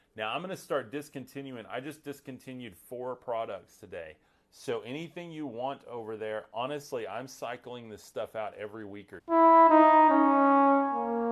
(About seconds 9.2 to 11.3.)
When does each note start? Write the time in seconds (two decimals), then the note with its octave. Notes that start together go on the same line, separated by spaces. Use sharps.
9.30 E4
9.70 D#4
10.11 C#4
10.93 A#3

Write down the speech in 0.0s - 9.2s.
Now I'm going to start discontinuing. I just discontinued four products today. So anything you want over there, honestly, I'm cycling this stuff out every week or